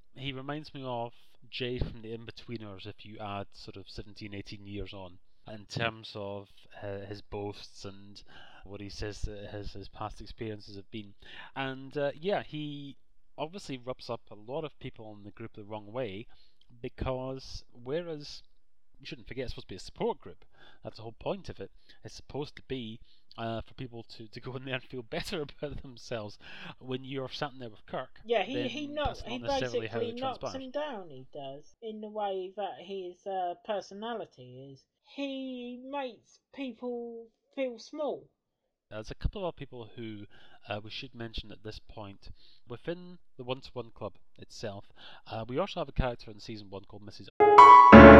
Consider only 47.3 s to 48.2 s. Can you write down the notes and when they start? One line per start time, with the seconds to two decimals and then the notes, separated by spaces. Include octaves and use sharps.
47.40 G#4
47.58 B5 C#6
47.92 D2 A#2 A3 C#4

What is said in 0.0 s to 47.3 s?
He reminds me of Jay from the Inbetweeners if you add sort of 17, 18 years on in terms of uh, his boasts and what he says that his, his past experiences have been. And uh, yeah, he obviously rubs up a lot of people in the group the wrong way because whereas you shouldn't forget it's supposed to be a support group. That's the whole point of it. It's supposed to be uh, for people to, to go in there and feel better about themselves. When you're sat there with Kirk, yeah, he he knocks he basically knocks him down. He does in the way that his uh, personality is. He makes people feel small. There's a couple of other people who uh, we should mention at this point. Within the One to One Club itself, uh, we also have a character in season one called Mrs.